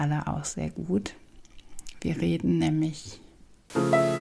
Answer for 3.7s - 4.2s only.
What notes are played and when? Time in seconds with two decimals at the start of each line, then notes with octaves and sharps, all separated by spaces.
3.75 C#3 F3 A3
3.93 E5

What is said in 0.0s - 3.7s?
alle auch sehr gut. Wir reden nämlich